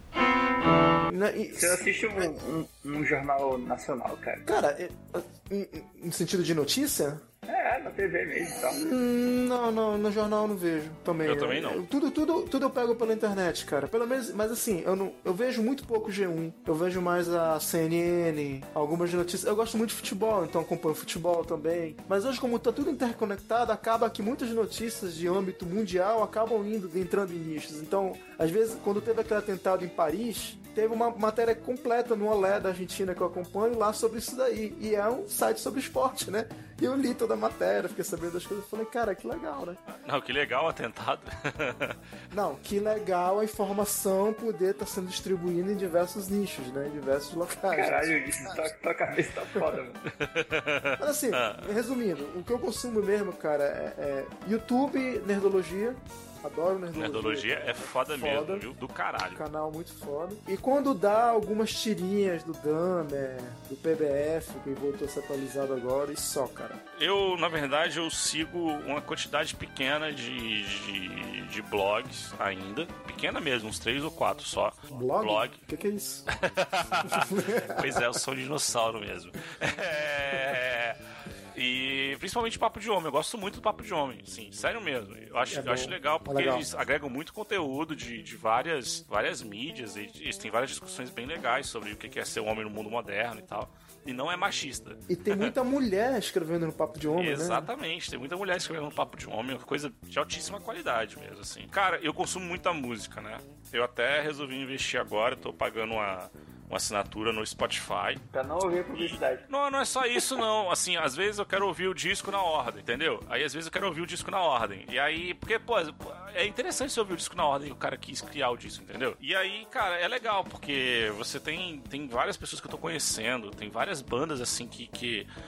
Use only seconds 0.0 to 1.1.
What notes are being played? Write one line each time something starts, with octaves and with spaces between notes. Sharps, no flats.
B3 C4 F4
E2 D3 E3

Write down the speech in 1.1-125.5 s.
Né, e, Você assiste um, um, um, jornal nacional, cara? Cara, é, no sentido de notícia? É, na TV mesmo e tal. Hum, não, não, no jornal não vejo também. Eu também não. Eu, tudo, tudo, tudo eu pego pela internet, cara. Pelo menos, mas assim, eu não, eu vejo muito pouco G1. Eu vejo mais a CNN, algumas notícias. Eu gosto muito de futebol, então acompanho futebol também. Mas hoje, como tá tudo interconectado, acaba que muitas notícias de âmbito mundial acabam indo, entrando em nichos. Então, às vezes, quando teve aquele atentado em Paris, teve uma matéria completa no Olé da Argentina que eu acompanho lá sobre isso daí. E é um site sobre esporte, né? E eu li toda a matéria, fiquei sabendo das coisas e falei, cara, que legal, né? Não, que legal o atentado. Não, que legal a informação poder estar tá sendo distribuída em diversos nichos, né? Em diversos locais. Caralho, isso tua, tua cabeça tá foda, mano. Mas assim, ah. resumindo, o que eu consumo mesmo, cara, é, é YouTube, Nerdologia, Adoro Nerdologia. Nerdologia é foda, foda, mesmo, viu? Do caralho. Canal muito foda. E quando dá algumas tirinhas do Damer, do PBF, que voltou a ser atualizado agora, e só, cara. Eu, na verdade, eu sigo uma quantidade pequena de, de, de blogs ainda. Pequena mesmo, uns três ou quatro só. Blog? Blog. O que, que é isso? pois é, eu sou um dinossauro mesmo. É. E principalmente Papo de Homem. Eu gosto muito do Papo de Homem, sim, sério mesmo. Eu acho, é eu acho legal porque legal. eles agregam muito conteúdo de, de várias, várias mídias. E eles têm várias discussões bem legais sobre o que é ser um homem no mundo moderno e tal. E não é machista. E tem muita mulher escrevendo no Papo de Homem, né? Exatamente, tem muita mulher escrevendo no Papo de Homem, coisa de altíssima qualidade mesmo, assim. Cara, eu consumo muita música, né? Eu até resolvi investir agora, tô pagando uma uma assinatura no Spotify. Pra não ouvir publicidade. Não, não é só isso, não. Assim, às vezes eu quero ouvir o disco na ordem, entendeu? Aí às vezes eu quero ouvir o disco na ordem. E aí, porque, pô, é interessante você ouvir o disco na ordem e o cara quis criar o disco, entendeu? E aí, cara, é legal, porque você tem, tem várias pessoas que eu tô conhecendo, tem várias bandas, assim, que, que,